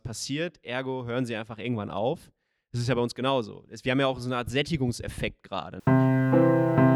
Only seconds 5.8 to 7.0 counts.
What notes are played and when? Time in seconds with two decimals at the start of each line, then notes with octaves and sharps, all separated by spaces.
5.87 C3
6.32 E3 C4
6.77 C3